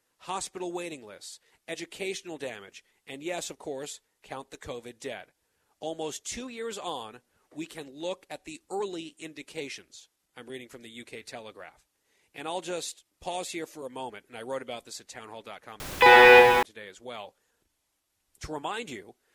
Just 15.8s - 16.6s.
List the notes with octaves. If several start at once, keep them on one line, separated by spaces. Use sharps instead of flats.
F#4 B4 G#5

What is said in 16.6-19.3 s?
today as well, to remind you